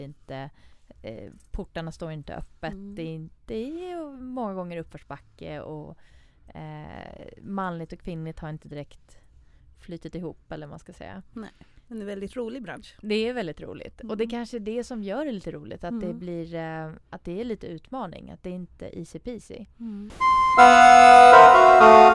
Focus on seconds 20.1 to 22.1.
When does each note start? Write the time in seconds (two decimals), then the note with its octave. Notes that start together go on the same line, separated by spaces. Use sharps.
20.21 C6
20.58 B3 B4 F5 F#5 E6
21.32 A#4 C5 E5 F#5 B5
21.54 F#4 E5 F5
21.80 A3 F#4 F5 D#6